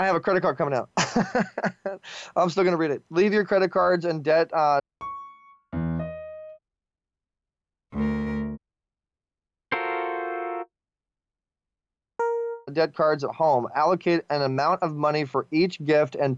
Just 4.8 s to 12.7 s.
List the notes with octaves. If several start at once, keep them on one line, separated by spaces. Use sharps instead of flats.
C#6
E2
D#5
D2 A#4
F4 F#4 A4 A#4 C5
A#4